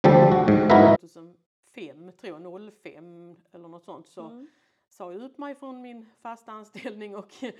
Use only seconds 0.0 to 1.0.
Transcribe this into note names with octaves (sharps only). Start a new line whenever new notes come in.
D2 F3 G3 G4 A4
F#4
G#2
D#4 E4 F#4 A#4 B4 E5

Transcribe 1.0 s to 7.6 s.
2005 tror jag, 05 eller något sånt så, Mm. sa jag upp mig från min fasta anställning och,